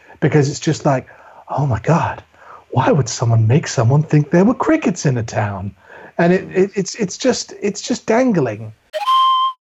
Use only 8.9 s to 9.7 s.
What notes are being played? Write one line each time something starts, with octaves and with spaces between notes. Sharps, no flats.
D#5
G#5
C6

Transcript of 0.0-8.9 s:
because it's just like, oh my god, why would someone make someone think there were crickets in a town? And it, it, it's it's just it's just dangling.